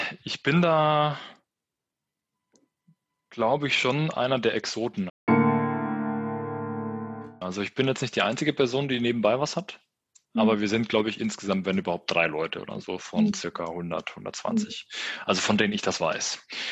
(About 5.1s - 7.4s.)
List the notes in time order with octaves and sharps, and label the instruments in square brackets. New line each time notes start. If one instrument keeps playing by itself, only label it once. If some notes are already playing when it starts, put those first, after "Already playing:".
[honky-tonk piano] A2 D3 A#3 C#7